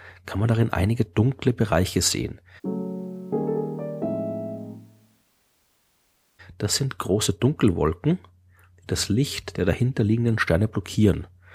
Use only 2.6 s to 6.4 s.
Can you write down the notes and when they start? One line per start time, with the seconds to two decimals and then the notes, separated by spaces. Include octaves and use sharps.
2.64 C#3 F#3 A3
3.32 D#3 G3 A#3 C#4 G#4
3.47 A4
3.56 G#4
3.79 D5
4.01 A2 F3 G#3 C4 D#4 E5